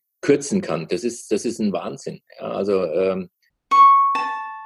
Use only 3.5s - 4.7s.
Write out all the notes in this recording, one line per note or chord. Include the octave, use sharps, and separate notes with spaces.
C#6
A5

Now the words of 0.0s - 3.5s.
kürzen kann. Das ist, das ist ein Wahnsinn. Ja, also ähm,